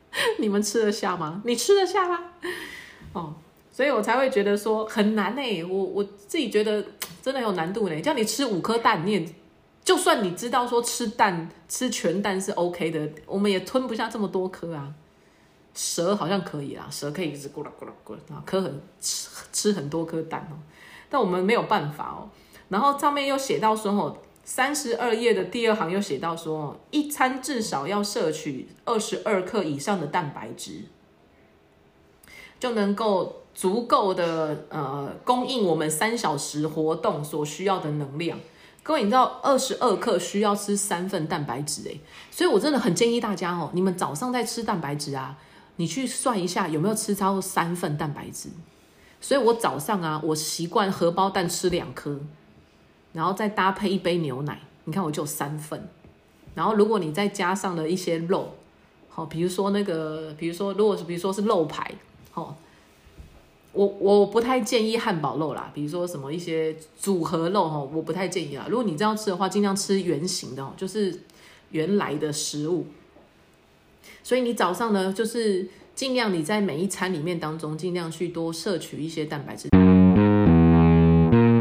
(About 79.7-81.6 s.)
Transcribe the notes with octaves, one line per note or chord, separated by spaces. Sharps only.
F#2
G#2
E2
A#2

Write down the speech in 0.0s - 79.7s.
你们吃得下吗？你吃得下吗？哦，所以我才会觉得说很难呢。我我自己觉得真的有难度呢。叫你吃五颗蛋，你也。就算你知道说吃蛋吃全蛋是 OK 的，我们也吞不下这么多颗啊。蛇好像可以啦，蛇可以一直咕啦咕啦咕啦，颗很吃吃很多颗蛋哦。但我们没有办法哦。然后上面又写到说哦，三十二页的第二行又写到说，一餐至少要摄取二十二克以上的蛋白质，就能够足够的呃供应我们三小时活动所需要的能量。各位，你知道二十二克需要吃三份蛋白质诶，所以我真的很建议大家哦，你们早上在吃蛋白质啊，你去算一下有没有吃超过三份蛋白质。所以我早上啊，我习惯荷包蛋吃两颗，然后再搭配一杯牛奶，你看我就三份。然后如果你再加上了一些肉，好，比如说那个，比如说如果是比如说是肉排，好。我我不太建议汉堡肉啦，比如说什么一些组合肉哈，我不太建议啦。如果你这样吃的话，尽量吃圆形的，就是原来的食物。所以你早上呢，就是尽量你在每一餐里面当中，尽量去多摄取一些蛋白质。